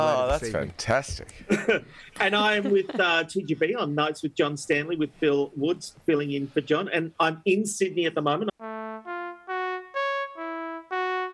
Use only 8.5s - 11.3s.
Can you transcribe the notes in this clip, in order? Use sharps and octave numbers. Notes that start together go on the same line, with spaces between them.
A3
F4
F#4
C#5
E4
F#4